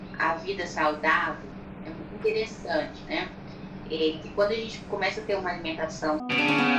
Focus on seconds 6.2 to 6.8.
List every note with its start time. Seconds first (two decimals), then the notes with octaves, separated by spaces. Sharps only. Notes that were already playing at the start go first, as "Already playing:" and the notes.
Already playing: B3
6.30 B2 C#4
6.38 C#3 D4
6.48 C#4
6.58 B3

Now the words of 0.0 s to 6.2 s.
a vida saudável, é muito interessante, né? É que quando a gente começa a ter uma alimentação